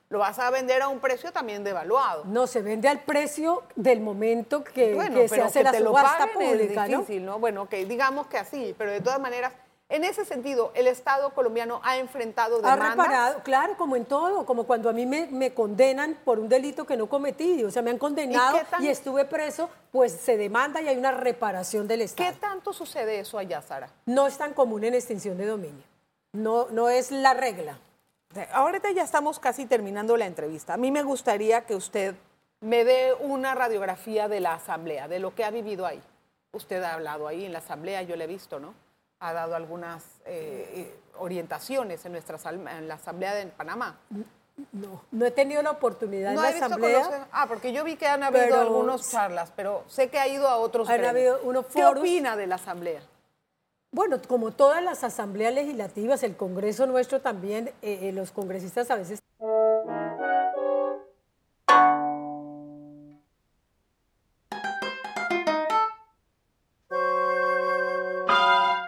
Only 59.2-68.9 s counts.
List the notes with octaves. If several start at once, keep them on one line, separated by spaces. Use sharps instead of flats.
A3 A4 E5
E3 A#3 D#4 E4 G#4
C#4 D#4 F#4 A#4 F#5
D4 G4 G#4 C5 C#5
D3 B3 F#5 C#6
G#5
G5
C5
G#5
F5
F4
D#4
A4
F#3 C5 C#6 G6
F5 G5 B5 D#6